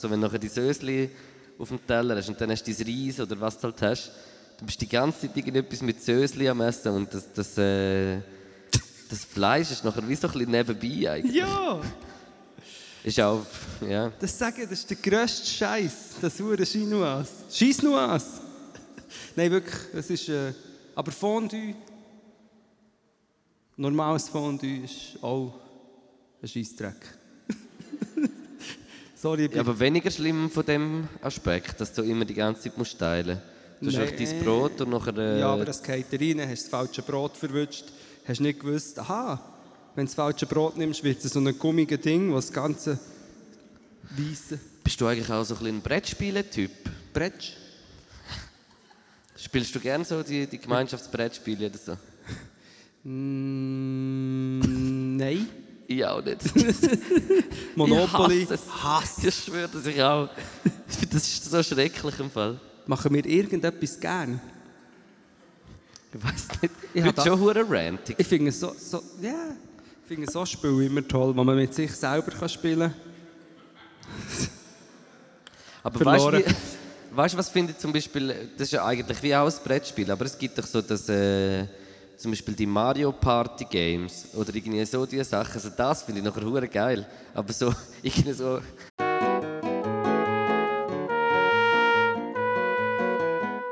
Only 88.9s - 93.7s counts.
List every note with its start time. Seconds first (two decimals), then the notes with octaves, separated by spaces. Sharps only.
88.99 D#3 F#4
89.21 G3 B3 E4
89.42 D#3
89.63 G3 B3 E4
89.83 A2 G#4
90.04 E3 A3 C#4 F#4
90.25 A2
90.47 E3 A3 C#4 F#4
90.67 D#2
90.88 D3 F#3
91.09 D#2 A#4
91.30 D3 F#3
91.51 A2
91.72 F3 A#3 D4
91.94 A2
92.14 F3 A#3 D4
92.35 A2 B4
92.56 F#3 A#3
92.78 A2
92.98 F#3 A#3
93.20 E3
93.40 G#3 B3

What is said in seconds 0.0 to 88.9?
so, wenn du nachher die Sösli auf dem Teller hast und dann hast du dein Reis oder was du halt hast, du bist die ganze Zeit irgendetwas mit Sösli am Essen und das, das, äh, das Fleisch ist nachher wie so ein bisschen nebenbei eigentlich. Ja, Ist auch, ja. das sagen, das ist der grösste Scheiß, das hure Chinoise. Scheissnoise. Nein, wirklich, es ist, äh, aber Fondue, normales Fondue ist auch ein Scheissdreck. Sorry, Ja, aber weniger schlimm von dem Aspekt, dass du immer die ganze Zeit musst teilen musst. Du hast dein Brot und nachher... Äh, Ja, aber das geht rein, hast das falsche Brot verwünscht, hast nicht gewusst, aha, wenn du das falsche Brot nimmst, wird es so ein gummiges Ding, was das ganze Weisse Bist du eigentlich auch so ein bisschen ein Brettspiele-Typ? Bretsch. Spielst du gerne so die, die Gemeinschaftsbrettspiele oder so? Mm, nein. Ich auch nicht. Monopoly. Ich hasse es. Ich schwöre, dass ich auch. Das ist so schrecklich im Fall. Machen wir irgendetwas gern? Ich weiß nicht. Ich bin schon hure rantig. Ich finde so, so, ja, ich finde so Spiele immer toll, wo man mit sich selber kann spielen Aber weißt du, weißt was finde ich zum Beispiel, das ist ja eigentlich wie auch ein Brettspiel, aber es gibt doch so das, äh, zum Beispiel die Mario Party Games oder irgendwie so diese Sachen, also das finde ich nachher hure geil, aber so, irgendwie so,